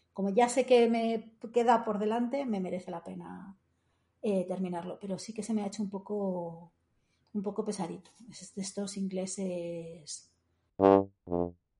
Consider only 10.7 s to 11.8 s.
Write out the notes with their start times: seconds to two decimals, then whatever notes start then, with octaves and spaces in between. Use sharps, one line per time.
10.81 G2
11.29 F2